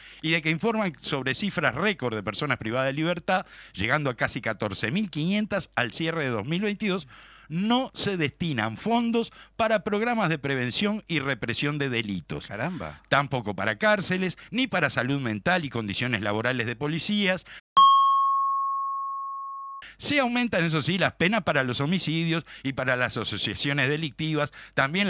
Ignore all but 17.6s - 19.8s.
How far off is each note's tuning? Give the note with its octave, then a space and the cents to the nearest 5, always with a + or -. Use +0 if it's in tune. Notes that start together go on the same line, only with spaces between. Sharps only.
C#6 -25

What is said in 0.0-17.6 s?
y de que informan sobre cifras récord de personas privadas de libertad, llegando a casi 14.500 al cierre de 2022, no se destinan fondos para programas de prevención y represión de delitos. Caramba. Tampoco para cárceles, ni para salud mental y condiciones laborales de policías.